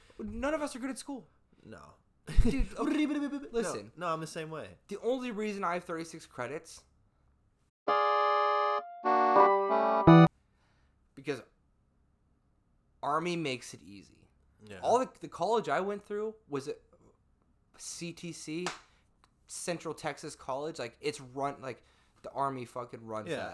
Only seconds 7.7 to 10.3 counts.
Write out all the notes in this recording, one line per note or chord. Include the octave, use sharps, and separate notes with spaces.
G#4 D5 F5 C6
A#3 D4 F#4
G3 B5
A3 C#4
E3 D5 F#5 D#6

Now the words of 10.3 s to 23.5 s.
because Army makes it easy. Yeah. All the, the college I went through was a CTC, Central Texas College. Like it's run like the Army fucking runs Yeah, that.